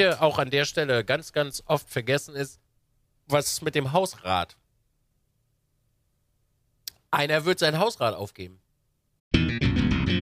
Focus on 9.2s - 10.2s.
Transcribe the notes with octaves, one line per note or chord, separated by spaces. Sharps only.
E2 A#2 D#3
A#2
B1 F#2 A#2 C#3
D#1 C#2 G2 B3
E1 C2 C#3
F#2 A#2 D3 F3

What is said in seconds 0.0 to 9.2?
viele auch an der Stelle ganz, ganz oft vergessen ist, was ist mit dem Hausrat? Einer wird sein Hausrat aufgeben.